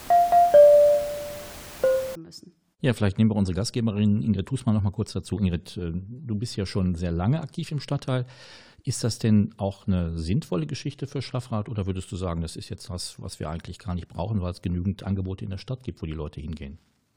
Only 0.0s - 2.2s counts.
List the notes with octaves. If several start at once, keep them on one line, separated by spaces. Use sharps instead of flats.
F5
F5
D5
C5